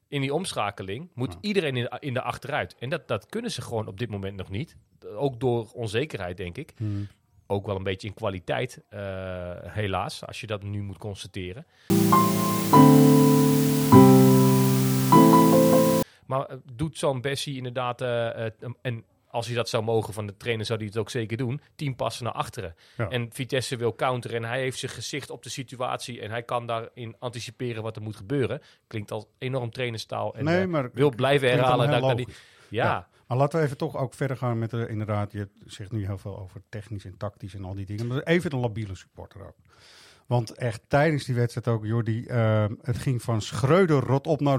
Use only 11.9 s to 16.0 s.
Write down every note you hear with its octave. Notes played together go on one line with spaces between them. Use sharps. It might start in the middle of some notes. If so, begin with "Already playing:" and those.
Already playing: A2 E3 G3
C6
D3 A3 C4 B5
C3 G3 C4 B5
E3 A3 C4 B5
B5
C5
C5